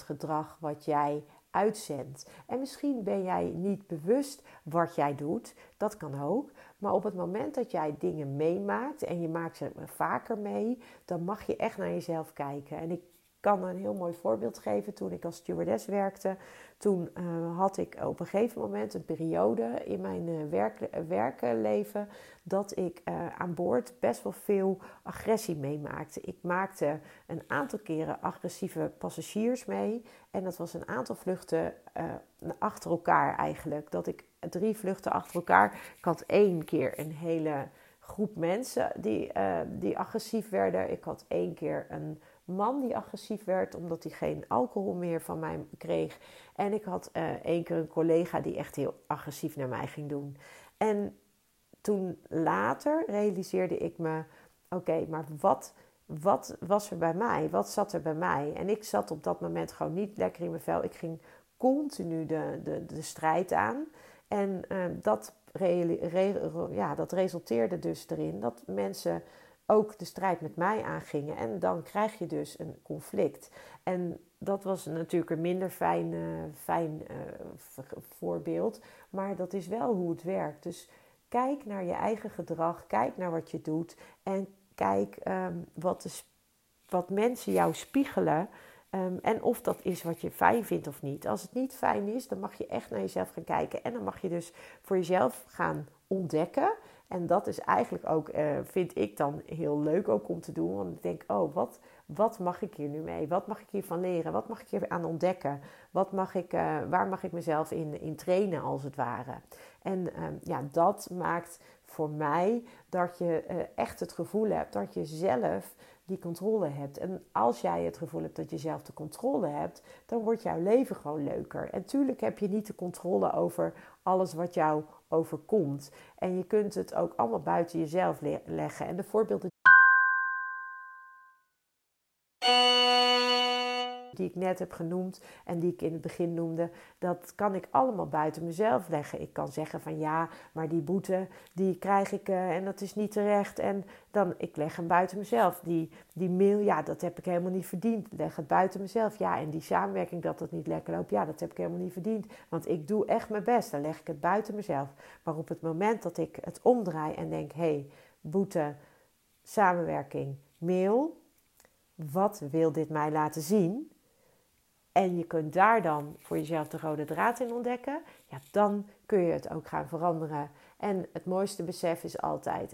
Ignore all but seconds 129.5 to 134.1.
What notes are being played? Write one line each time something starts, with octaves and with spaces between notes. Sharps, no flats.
C6 F#6 G6
B3 F#5